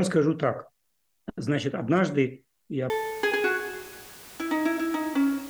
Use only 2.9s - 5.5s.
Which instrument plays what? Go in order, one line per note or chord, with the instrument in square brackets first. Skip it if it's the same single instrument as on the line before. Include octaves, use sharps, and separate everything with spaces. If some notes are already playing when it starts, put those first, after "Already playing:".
Already playing: [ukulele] A4
G#4
G#4
F#4
E4
D#4
E4
E4
D#4
C#4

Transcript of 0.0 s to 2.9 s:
скажу так. Значит, однажды я